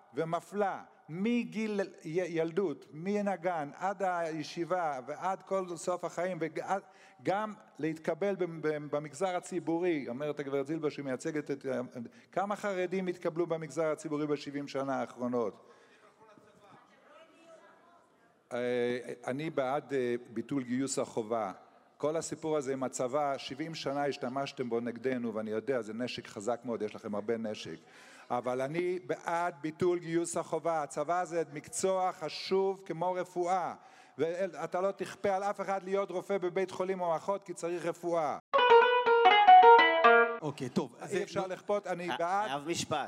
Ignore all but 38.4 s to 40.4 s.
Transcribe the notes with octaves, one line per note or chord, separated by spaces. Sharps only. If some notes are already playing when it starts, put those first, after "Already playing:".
C#5
B4
A#4
B4
A#4
F#4
G#4
F#4
A#4
E4
A#3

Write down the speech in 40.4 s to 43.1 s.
אוקיי, טוב. אז אי אפשר לכפות, אני ה- בעד חייב משפט.